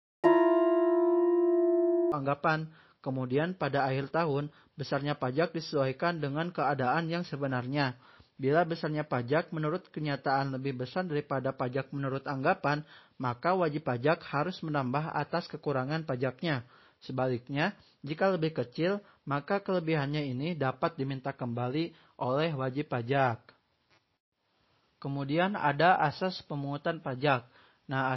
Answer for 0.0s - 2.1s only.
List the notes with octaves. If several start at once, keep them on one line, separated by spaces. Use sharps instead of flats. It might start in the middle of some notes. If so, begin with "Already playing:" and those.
E4 F4 A#5